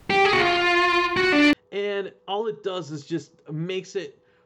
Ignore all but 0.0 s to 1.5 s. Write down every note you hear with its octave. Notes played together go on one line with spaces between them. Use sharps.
G4
G#4
F#4
F4
F#4
D4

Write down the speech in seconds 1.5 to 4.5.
and all it does is just makes it